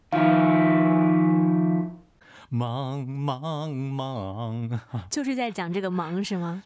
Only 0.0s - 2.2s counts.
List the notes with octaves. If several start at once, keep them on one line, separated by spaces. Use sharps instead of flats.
D#3 F3 E4 F5